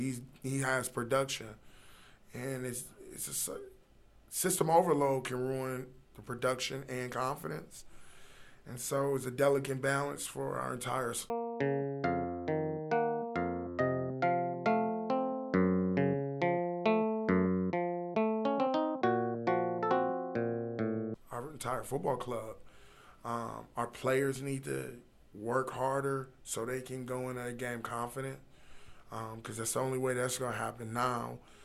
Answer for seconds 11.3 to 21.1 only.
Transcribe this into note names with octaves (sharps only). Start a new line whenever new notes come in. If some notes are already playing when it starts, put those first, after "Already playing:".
Already playing: A#3
C#3
F2 F5
D#3
A#3 F#5
F2 F5
C3 D#5
F3 F5
A3 F5
C4
F#2
C#3
F3
A3
F#2
F3
A3
C#4
C4
D#4
A#2 F#4
F3 F#4
A4
C4 F#4
A#2
A2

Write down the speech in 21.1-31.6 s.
our entire football club. Um, our players need to work harder so they can go into a game confident, because that's the only way that's going to happen now.